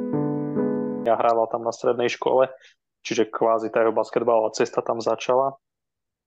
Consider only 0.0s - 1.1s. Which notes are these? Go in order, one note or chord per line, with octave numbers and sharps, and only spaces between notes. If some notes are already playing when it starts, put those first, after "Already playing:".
Already playing: G#3 B3
D3
G#3 B3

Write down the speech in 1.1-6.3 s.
a hrával tam na strednej škole, čiže kvázi tá jeho basketbalová cesta tam začala.